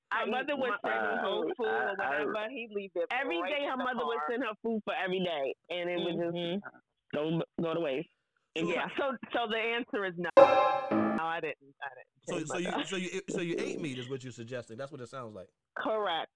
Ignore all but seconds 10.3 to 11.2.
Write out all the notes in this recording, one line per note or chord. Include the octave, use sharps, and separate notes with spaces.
C5 D5 G5 G#5 E6
A1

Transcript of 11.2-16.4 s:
I didn't. I So, didn't. so so you, so you, so you ate meat is what you're suggesting. That's what it sounds like. correct.